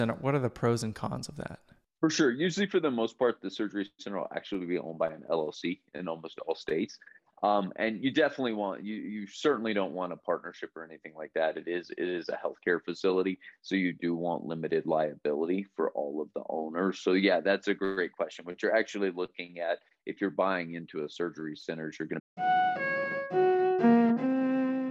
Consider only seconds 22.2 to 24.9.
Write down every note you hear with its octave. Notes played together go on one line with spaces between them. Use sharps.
F#5
C#5
F#4
A#3
C4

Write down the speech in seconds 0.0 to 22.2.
And what are the pros and cons of that? For sure. Usually, for the most part, the surgery center will actually be owned by an LLC in almost all states. Um, and you definitely want you you certainly don't want a partnership or anything like that. It is it is a healthcare facility, so you do want limited liability for all of the owners. So yeah, that's a great question. What you're actually looking at if you're buying into a surgery center, you're going to